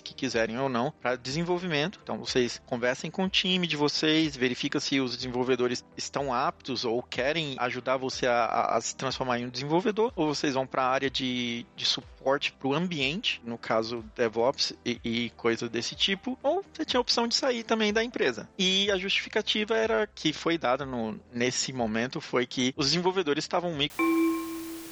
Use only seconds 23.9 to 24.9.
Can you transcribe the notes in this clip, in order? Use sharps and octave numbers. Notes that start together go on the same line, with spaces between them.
E4